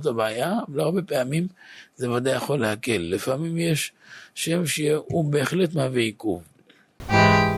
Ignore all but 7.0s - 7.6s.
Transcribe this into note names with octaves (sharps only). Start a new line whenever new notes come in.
G#2 E3 G#3 G4